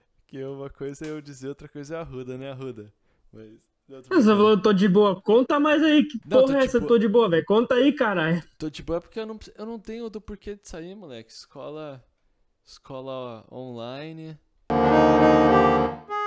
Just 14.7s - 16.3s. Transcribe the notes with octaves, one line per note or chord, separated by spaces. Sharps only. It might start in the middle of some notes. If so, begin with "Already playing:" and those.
Already playing: D#2 D3 F3 A#3
D4
D#4
D#4
G4
G#4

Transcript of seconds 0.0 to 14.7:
porque uma coisa é eu dizer, outra coisa é a Ruda, né, Arruda? Mas. Você falou, tô de boa. Conta mais aí, que Não, porra é essa? tipo- Tô de boa, velho. Conta aí, caralho. Tô de boa porque eu não, eu não tenho do porquê de sair, moleque. Escola. Escola online.